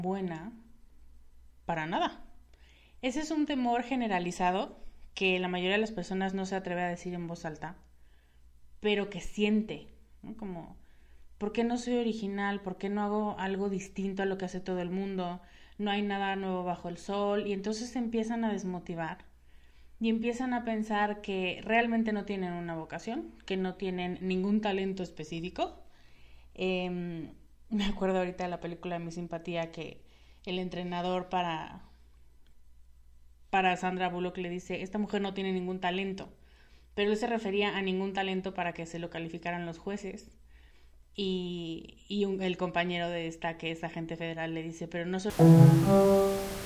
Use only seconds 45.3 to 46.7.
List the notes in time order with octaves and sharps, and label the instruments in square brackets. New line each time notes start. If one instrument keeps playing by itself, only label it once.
[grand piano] E3
[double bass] C#3
G3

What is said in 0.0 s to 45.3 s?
buena? Para nada. Ese es un temor generalizado que la mayoría de las personas no se atreve a decir en voz alta, pero que siente, como, ¿por qué no soy original? ¿Por qué no hago algo distinto a lo que hace todo el mundo? No hay nada nuevo bajo el sol y entonces se empiezan a desmotivar y empiezan a pensar que realmente no tienen una vocación, que no tienen ningún talento específico. Em, me acuerdo ahorita de la película de mi simpatía que el entrenador para, para Sandra Bullock le dice, esta mujer no tiene ningún talento, pero él se refería a ningún talento para que se lo calificaran los jueces. Y, y el compañero de esta, que es agente federal, le dice, pero no se